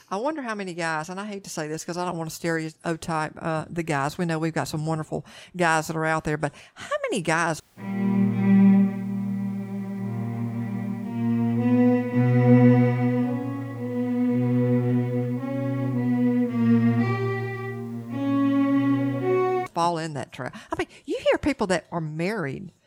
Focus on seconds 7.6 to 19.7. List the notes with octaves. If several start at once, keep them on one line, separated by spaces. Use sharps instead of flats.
A#2 G3
G3
A#2 G3
A#2
G3
A#2 A#3
B3
B2 B3
A#2 C#4
B3
B2
B3
B2 C#4
B3
A#2 A#3
G4
A#2
C#4
B2
F#4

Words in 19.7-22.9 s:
fall in that trap? I mean, you hear people that are married